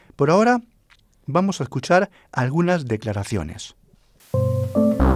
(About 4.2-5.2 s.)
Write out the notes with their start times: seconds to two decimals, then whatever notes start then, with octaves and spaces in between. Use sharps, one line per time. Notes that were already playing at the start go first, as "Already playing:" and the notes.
4.34 G2 B2 C5
4.75 A3 C4 D5
4.99 C2 C#4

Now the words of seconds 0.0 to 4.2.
Por ahora vamos a escuchar algunas declaraciones.